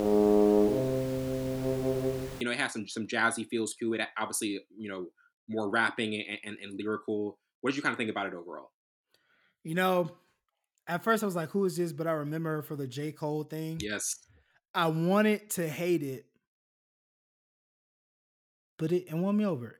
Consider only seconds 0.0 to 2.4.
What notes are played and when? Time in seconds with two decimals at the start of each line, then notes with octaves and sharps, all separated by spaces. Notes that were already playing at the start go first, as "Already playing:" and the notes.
Already playing: G#2
0.68 C3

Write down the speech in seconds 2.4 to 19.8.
You know, it has some some jazzy feels to it. Obviously, you know, more rapping and, and, and lyrical. What did you kind of think about it overall? You know, at first I was like, who is this? But I remember for the J. Cole thing. Yes. I wanted to hate it. But it, it won me over.